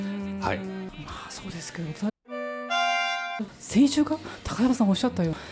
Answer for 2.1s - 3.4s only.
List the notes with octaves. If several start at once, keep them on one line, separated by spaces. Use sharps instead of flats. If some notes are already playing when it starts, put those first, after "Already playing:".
B3 D5
F5 G5 C6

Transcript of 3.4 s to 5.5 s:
先週が高山さんおっしゃったよ